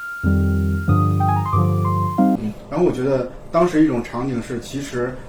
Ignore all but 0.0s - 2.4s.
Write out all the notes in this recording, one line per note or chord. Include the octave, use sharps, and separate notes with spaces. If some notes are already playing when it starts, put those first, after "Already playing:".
Already playing: F6
F2 D#3 G3
G2 D3 F3 D#6
G5
G#5
A#5
C6
G2 D3 F3 D6
C6
G3 C4 D#4 F5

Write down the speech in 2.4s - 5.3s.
嗯。然后我觉得当时一种场景是，其实